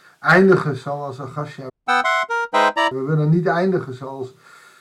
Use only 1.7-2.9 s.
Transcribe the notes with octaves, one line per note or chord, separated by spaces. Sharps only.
B3 F#5 G5 E6
E5 F#5 C6
A#4
G#3 D#4 B4 C5 E5 G5
E4 D5 A#5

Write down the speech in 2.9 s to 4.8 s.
We willen niet eindigen zoals